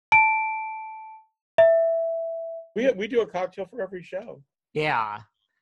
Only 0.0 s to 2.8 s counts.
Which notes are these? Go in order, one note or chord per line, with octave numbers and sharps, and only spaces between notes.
A5 D7
E5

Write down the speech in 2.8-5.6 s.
We we do a cocktail for every show. Yeah.